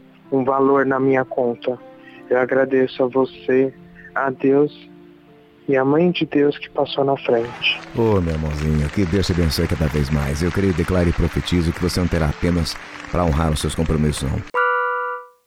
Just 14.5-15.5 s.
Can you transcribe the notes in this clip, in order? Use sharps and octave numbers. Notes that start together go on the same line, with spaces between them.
B4 B5 D6 F6 F#6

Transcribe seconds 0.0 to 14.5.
um valor na minha conta. Eu agradeço a você, a Deus e a Mãe de Deus que passou na frente. Ô oh, meu irmãozinho, que Deus te abençoe cada vez mais. Eu creio, declaro e profetizo que você não terá apenas para honrar os seus compromissos, não.